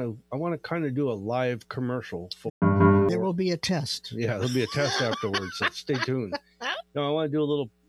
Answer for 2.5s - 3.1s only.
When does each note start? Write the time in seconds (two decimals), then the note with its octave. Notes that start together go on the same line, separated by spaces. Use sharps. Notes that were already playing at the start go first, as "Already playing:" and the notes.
2.62 G2
2.80 G2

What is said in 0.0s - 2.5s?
to I want to kind of do a live commercial for.